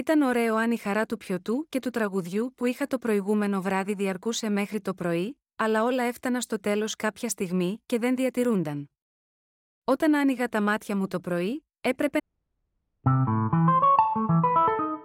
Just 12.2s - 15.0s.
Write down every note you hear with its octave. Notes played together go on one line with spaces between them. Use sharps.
C3
A2
E3
C5
C#5
A5
A3
E3
B4
E4
A4
D#4